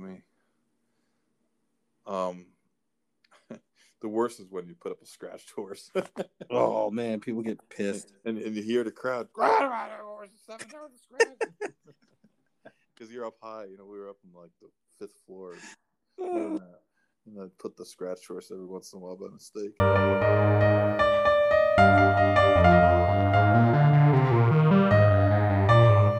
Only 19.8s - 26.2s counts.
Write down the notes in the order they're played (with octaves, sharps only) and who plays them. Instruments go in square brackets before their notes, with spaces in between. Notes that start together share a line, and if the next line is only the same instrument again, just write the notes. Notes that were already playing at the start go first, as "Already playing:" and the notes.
Already playing: [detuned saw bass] G2 [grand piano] A#4 D5
[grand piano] D5
[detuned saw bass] G#2 [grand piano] D#5
[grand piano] D#5
D5
D5
D#5
[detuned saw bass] G2 [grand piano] F5
[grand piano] F5
D#5
D5
[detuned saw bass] F2 [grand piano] D#5
[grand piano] F5
D#5
[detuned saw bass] F2
G2
[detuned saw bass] G#2 [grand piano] F5
[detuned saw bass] A#2
D3
D3
C3
A#2
D#3
G3
[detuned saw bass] G#2 [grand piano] D#5
[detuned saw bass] G2
G#2
G2
[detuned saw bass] A#2 [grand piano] D5
[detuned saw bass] G#2